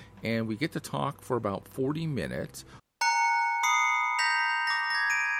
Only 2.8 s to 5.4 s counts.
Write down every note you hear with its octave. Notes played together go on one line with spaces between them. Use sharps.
G#5 A#5 F#6 C#7
B5 D#6 C7 C#7
A#5 G6 A#6 B6 F7
D6 A#6
G#6 A#6
D7 D#7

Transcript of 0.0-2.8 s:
and we get to talk for about 40 minutes